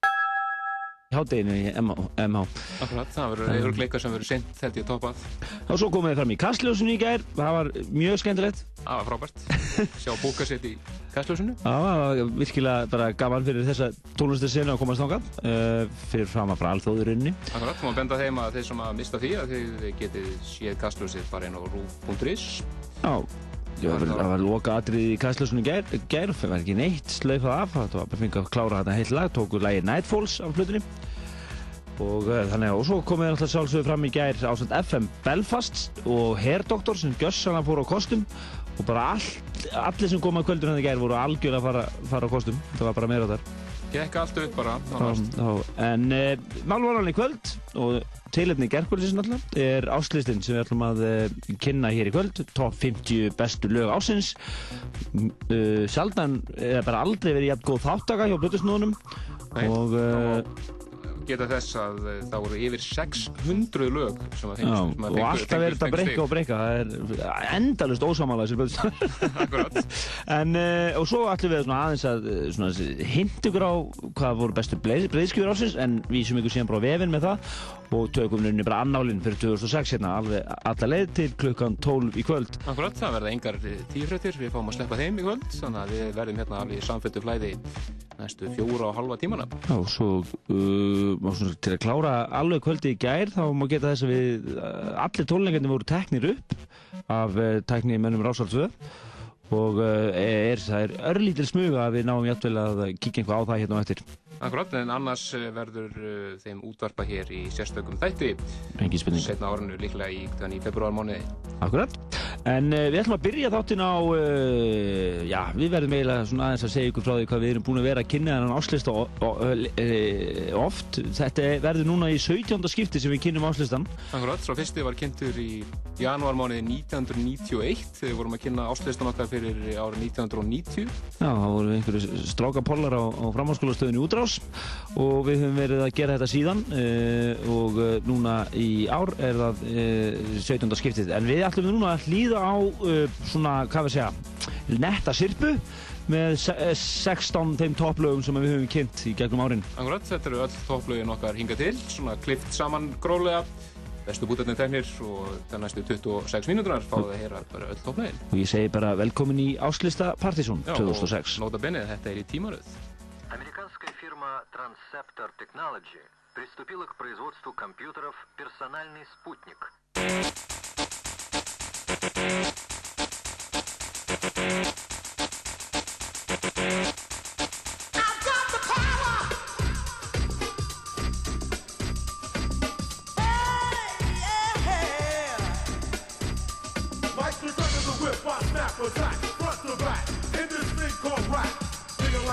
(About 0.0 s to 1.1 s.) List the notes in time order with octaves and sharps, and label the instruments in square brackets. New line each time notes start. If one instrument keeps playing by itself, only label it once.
[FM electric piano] G5 E6 G#6